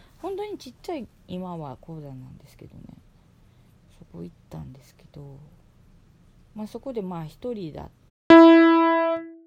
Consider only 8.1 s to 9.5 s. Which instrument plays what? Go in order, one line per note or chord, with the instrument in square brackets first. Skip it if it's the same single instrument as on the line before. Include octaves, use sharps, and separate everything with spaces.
[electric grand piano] E4